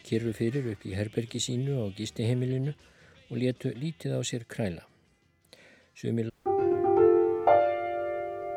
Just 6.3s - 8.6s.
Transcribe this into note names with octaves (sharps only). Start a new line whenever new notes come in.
G4
F4
F4
G4
F4 A4
D5 F5